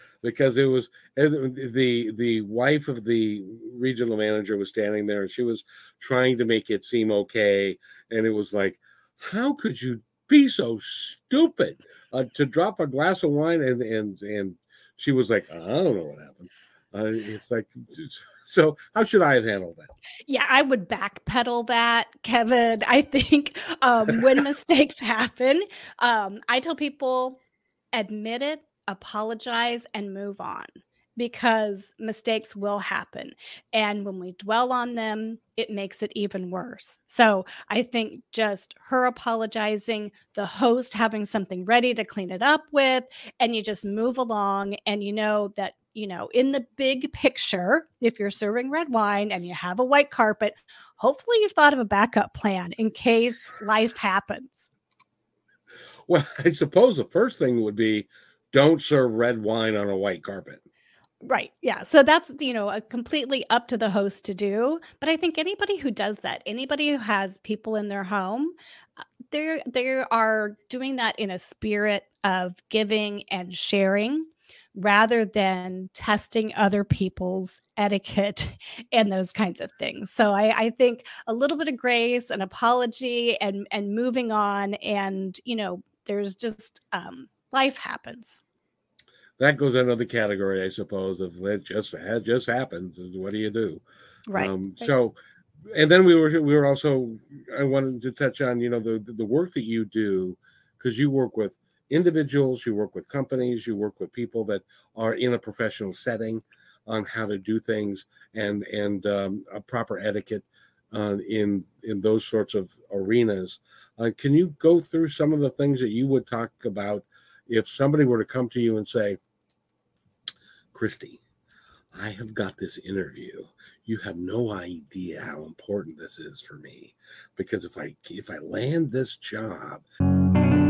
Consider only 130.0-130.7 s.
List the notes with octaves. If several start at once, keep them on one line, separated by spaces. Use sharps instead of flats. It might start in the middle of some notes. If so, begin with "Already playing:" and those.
Already playing: F#2 C#3 C#4
B2 D4
C#4
D3 D4